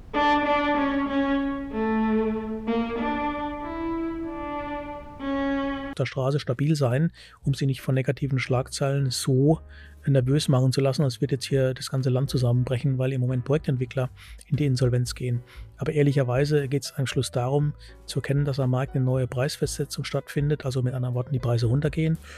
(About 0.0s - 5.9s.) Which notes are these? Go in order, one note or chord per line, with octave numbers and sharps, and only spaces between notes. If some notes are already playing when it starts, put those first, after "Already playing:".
D4
D4
C#4
C#4
A3
A#3
D4
E4
D4
C#4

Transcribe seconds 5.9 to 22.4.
der Straße stabil sein, um sie nicht von negativen Schlagzeilen so nervös machen zu lassen, als wird jetzt hier das ganze Land zusammenbrechen, weil im Moment Projektentwickler in die Insolvenz gehen. Aber ehrlicherweise geht es am Schluss darum, zu erkennen, dass am Markt eine neue Preisfestsetzung stattfindet, also mit anderen Worten die Preise runtergehen